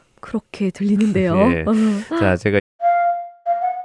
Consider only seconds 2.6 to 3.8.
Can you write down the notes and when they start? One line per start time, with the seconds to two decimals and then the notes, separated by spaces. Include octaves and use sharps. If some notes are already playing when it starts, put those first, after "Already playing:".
2.81 F5
3.46 F5
3.61 F#5